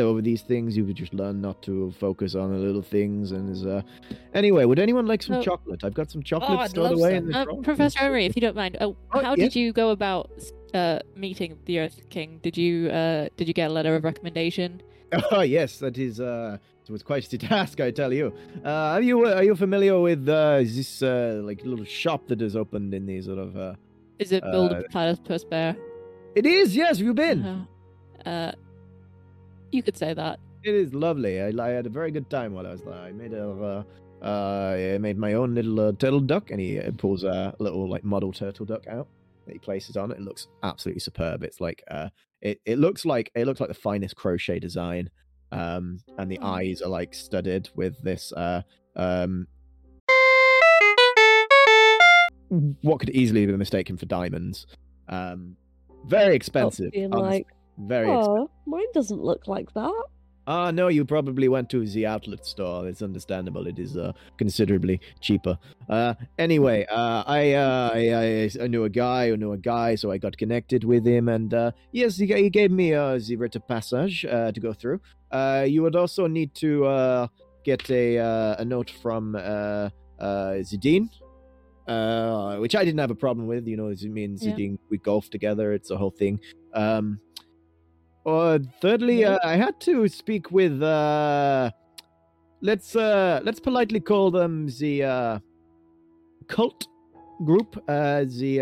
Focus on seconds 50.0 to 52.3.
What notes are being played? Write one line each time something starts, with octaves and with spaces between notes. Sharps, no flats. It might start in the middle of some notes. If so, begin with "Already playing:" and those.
C5
E5
G#4
B4
A4
C#5
A4
F5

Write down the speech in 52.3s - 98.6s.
what could easily be mistaken for diamonds. Um, very expensive. Being like, very expensive. oh, mine doesn't look like that. Ah, no, you probably went to the outlet store. It's understandable. It is uh, considerably cheaper. Uh, anyway, uh, I, uh, I, I I knew a guy who knew a guy, so I got connected with him, and uh, yes, he, he gave me uh, the writ of passage uh, to go through. Uh, you would also need to uh, get a uh, a note from uh, uh, the dean. Uh, which I didn't have a problem with, you know. Me and Yeah. We golf together. It's a whole thing. Um, uh, thirdly, uh, I had to speak with uh, let's uh, let's politely call them the uh, cult group, uh, the